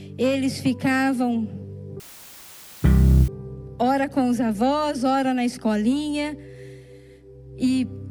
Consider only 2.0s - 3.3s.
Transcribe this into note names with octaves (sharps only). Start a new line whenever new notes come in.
C2 C3 E3 G3